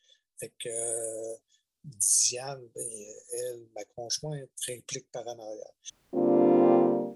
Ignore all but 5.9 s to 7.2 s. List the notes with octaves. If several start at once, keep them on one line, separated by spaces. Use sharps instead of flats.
D3 G3 A#3 C4 D4 F4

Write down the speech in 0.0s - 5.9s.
Fait que euh, Diane, ben, elle, ma conjointe, implique par en arrière.